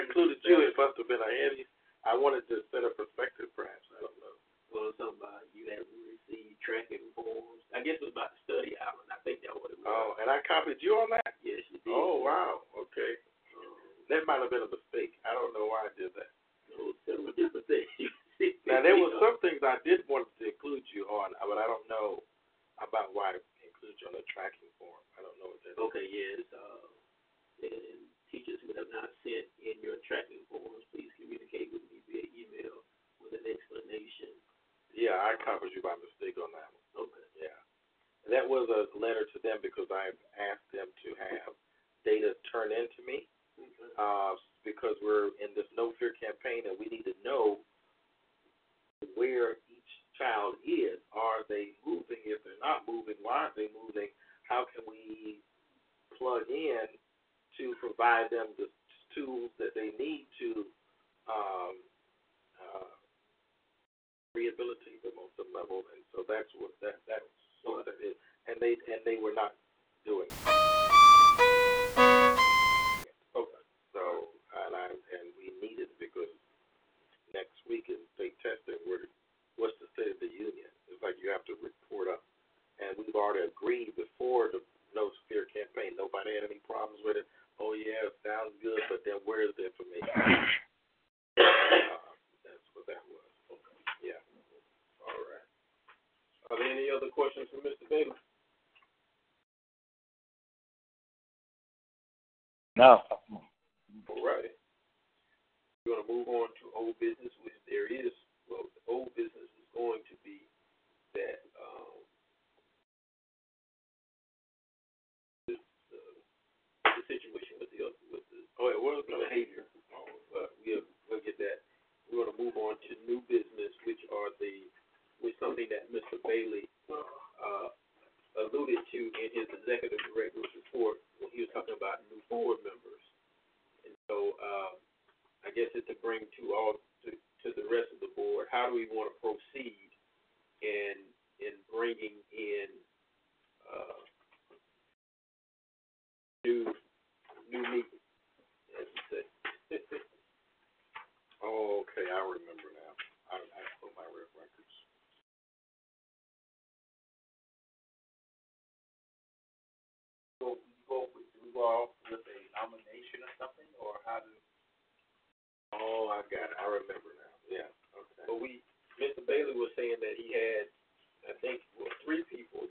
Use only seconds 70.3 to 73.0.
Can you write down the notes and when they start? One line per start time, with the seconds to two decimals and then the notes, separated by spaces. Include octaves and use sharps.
70.46 D#5
70.92 D6
71.39 B4
71.97 B3 C#5
72.37 C6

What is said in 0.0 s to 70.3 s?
included you, it must have been a heavy. I wanted to set a perspective, perhaps. I don't know. Well, something about you haven't received tracking forms. I guess it was about the study island. I think that's what it was. Oh, and I copied you on that. yes, you did. Oh, wow. Okay. That might have been a mistake. I don't know why I did that. Those several different things. Now there were some things I did want to include you on, but I don't know about why I include you on the tracking form. I don't know what that is. Okay, yes. Uh, and teachers who have not sent in your tracking forms, please communicate with me via email with an explanation. Yeah, I copied you by mistake on that one. Okay. Yeah. And that was a letter to them because I've asked them to have data turned into me Okay. uh, because we're in this No Fear campaign and we need to know where each child is. Are they moving? If they're not moving, why aren't they moving? How can we plug in to provide them the tools that they need to um, uh, rehabilitate them on some level? And so that's what that that's what that is. And they and they were not doing